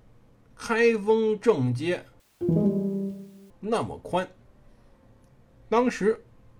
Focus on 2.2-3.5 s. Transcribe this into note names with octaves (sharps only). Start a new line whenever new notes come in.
F4
E3
G#3
G3